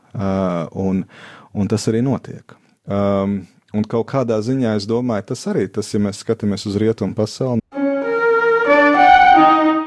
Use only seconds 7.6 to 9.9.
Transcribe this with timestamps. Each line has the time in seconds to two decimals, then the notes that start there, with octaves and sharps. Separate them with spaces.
7.73 C#4
8.05 A#4
8.67 D4 D5
8.97 F#5 G5
9.35 D#4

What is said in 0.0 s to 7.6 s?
Uh, un, un tas arī notiek. Um, Un kaut kādā ziņā es domāju, tas arī tas, ja mēs skatāmies uz rietumu pasauli,